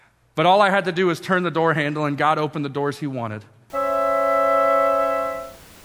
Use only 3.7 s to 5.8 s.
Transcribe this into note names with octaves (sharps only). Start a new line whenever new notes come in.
C#4 C5 C#5 E5